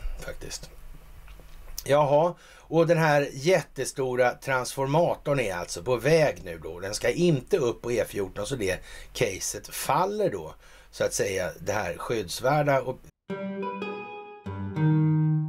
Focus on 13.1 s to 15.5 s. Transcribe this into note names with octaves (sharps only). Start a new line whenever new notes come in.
G3
B4
G#4
G2
D#3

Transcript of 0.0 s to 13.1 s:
faktiskt. Jaha, och den här jättestora transformatorn är alltså på väg nu då. Den ska inte upp på E14 så det caset faller då. Så att säga det här skyddsvärda